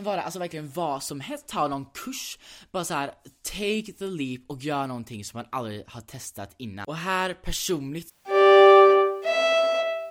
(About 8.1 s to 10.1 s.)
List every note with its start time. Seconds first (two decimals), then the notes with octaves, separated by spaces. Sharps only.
8.28 G4 D5
9.25 E5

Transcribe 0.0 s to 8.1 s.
vara alltså verkligen vad som helst, ta någon kurs, bara så här, take the leap och gör någonting som man aldrig har testat innan. Och här personligt